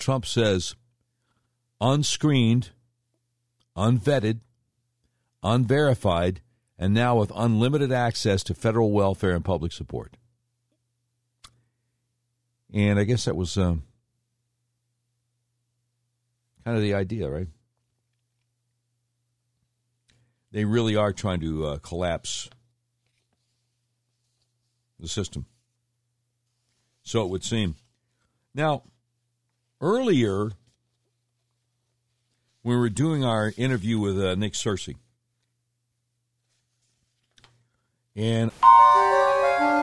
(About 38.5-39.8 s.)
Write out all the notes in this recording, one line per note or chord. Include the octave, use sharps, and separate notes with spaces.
F#5 A#5 C6
D5
G4
C#5
G#5
F5
D4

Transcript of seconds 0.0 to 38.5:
Trump, says unscreened, unvetted, unverified, and now with unlimited access to federal welfare and public support. And I guess that was um, kind of the idea, right? They really are trying to uh, collapse the system. So it would seem. Now, earlier, we were doing our interview with uh, Nick Searcy, and